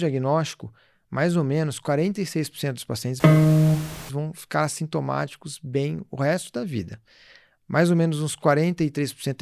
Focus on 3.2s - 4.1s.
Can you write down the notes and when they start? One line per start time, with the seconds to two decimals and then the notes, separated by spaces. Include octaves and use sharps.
3.24 D#3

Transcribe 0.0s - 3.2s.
o diagnóstico, mais ou menos 46% dos pacientes